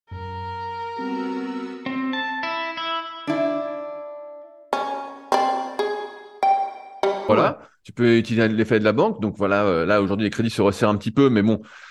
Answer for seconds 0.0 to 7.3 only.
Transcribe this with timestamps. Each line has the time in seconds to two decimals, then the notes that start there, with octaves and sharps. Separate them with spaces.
0.11 F#2 A#4
0.97 G3 B3 C4 F#4 G4 E6
1.86 C4
2.13 A5
2.43 E4
2.77 E4
3.27 D4 E4
4.73 C#4
5.32 C4 D5
5.79 G#4
6.43 G5
7.03 G3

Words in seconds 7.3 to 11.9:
Voilà, tu peux utiliser l'effet de la banque. Donc voilà, euh, là, aujourd'hui, les crédits se resserrent un petit peu, mais bon,